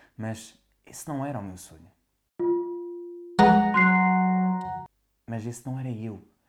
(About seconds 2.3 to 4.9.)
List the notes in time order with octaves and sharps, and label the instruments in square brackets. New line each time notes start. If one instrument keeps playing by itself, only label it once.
[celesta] F4
[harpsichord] G#3 B3 [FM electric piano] F#5 A#5
[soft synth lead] F#3 [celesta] C6 F#6 C7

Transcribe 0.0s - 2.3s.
mas esse não era o meu sonho.